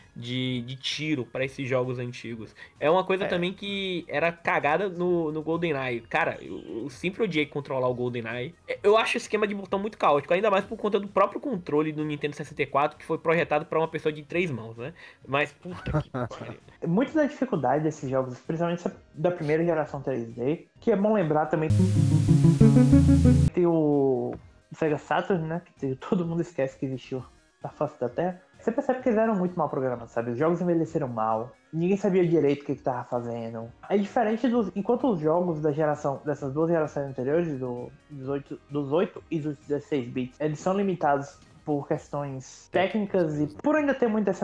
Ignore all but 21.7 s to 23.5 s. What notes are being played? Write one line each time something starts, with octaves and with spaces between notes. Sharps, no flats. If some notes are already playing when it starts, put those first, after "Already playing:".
Already playing: G#2
F#3
C#3 E3
D#3
C#3 E3
E3
C#3 A3
B3
E2 C#4
C#4
C#3 B3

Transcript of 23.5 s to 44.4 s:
tem o Sega Saturn, né? Que todo mundo esquece que existiu na face da Terra. Você percebe que eles eram muito mal programados, sabe? Os jogos envelheceram mal, ninguém sabia direito o que, estava fazendo. É diferente dos. Enquanto os jogos da geração, dessas duas gerações anteriores, do, dos, 8, dos 8 e dos 16 bits, eles são limitados por questões técnicas e por ainda ter muito essa